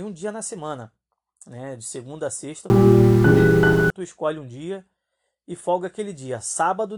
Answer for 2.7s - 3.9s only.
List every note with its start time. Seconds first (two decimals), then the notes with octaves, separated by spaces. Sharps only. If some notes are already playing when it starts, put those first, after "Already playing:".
Already playing: A#2 G3
3.24 C#3 E3 G3 F#6
3.63 F#6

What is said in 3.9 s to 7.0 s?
tu escolhe um dia e folga aquele dia. Sábado